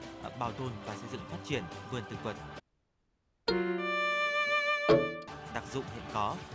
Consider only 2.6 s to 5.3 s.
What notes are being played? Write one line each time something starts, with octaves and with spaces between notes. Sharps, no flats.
F#3 F4 A#4
D5
E2 D3 C#5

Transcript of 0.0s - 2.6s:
à, bảo tồn và xây dựng phát triển vườn thực vật